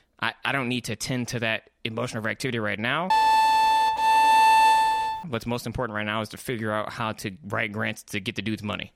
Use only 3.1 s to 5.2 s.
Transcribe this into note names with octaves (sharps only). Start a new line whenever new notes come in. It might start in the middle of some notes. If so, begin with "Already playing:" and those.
Already playing: A5
A5